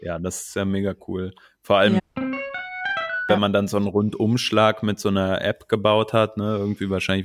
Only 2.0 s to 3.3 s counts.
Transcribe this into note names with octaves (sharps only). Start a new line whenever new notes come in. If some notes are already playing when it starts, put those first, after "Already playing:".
C4
C#5
F#5
G5
E5
F#6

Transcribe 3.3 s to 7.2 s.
wenn man dann so einen Rundumschlag mit so einer App gebaut hat, ne, irgendwie wahrscheinlich,